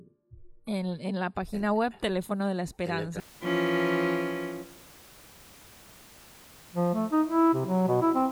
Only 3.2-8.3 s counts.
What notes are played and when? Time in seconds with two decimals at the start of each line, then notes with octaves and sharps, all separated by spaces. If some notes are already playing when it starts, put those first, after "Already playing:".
3.43 E3 F3 C#4
6.75 F3
6.94 A3
7.12 D#4
7.28 E4
7.53 C3
7.66 F#3
7.87 B2
8.02 E4
8.15 C4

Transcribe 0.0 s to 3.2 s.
En, en la página web Teléfono de la Esperanza.